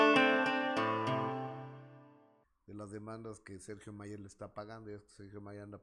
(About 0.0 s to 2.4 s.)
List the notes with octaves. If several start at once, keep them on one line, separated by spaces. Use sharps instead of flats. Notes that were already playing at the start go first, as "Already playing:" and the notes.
Already playing: A3 D4
C4
C4
A2
C3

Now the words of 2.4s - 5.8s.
de las demandas que Sergio Mayer le está pagando, y es que Sergio Mayer anda